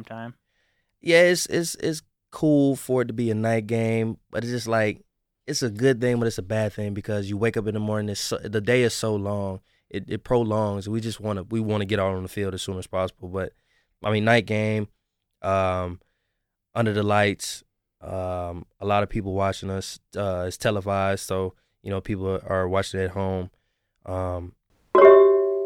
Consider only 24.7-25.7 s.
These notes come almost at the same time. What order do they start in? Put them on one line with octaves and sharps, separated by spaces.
F#4 C#5 G4 E5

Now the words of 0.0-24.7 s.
time? Yeah, it's it's it's cool for it to be a night game, but it's just like it's a good thing, but it's a bad thing because you wake up in the morning. So, the day is so long. It, it prolongs. We just want to we want to get out on the field as soon as possible. But I mean, night game, um, under the lights. Um, a lot of people watching us. Uh, it's televised, so you know people are watching at home. Um,